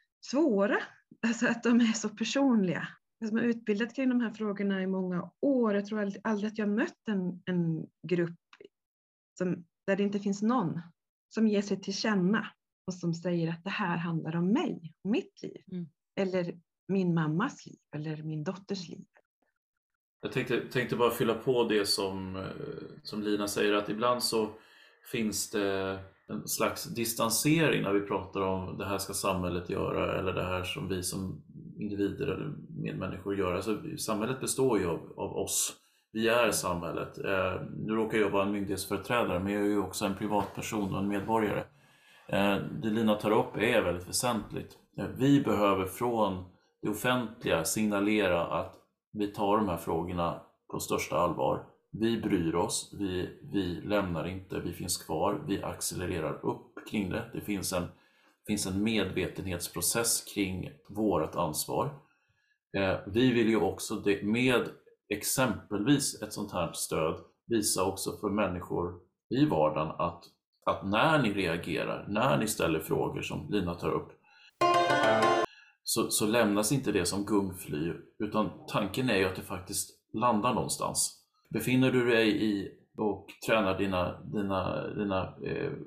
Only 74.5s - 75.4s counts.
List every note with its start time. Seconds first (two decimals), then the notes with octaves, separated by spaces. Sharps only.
74.61 F4
74.74 C5
74.90 D4
75.03 A2
75.22 F4